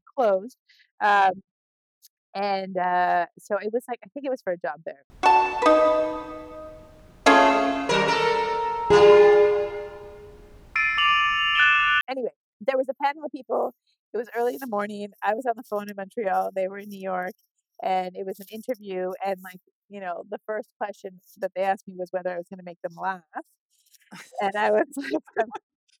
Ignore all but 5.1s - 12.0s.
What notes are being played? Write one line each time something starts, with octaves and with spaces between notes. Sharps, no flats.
F#4 A5
D#4 B4
A3 C#4 F4 G#4
F#3 A#4
A4 A#4
G3 F4 G#4
E6 A6 C7 D7 D#7
D6 C#7 F7 F#7
F#6 A6 D7 E7 G7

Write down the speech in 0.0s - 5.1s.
closed. Um, and uh, so it was like, I think it was for a job there.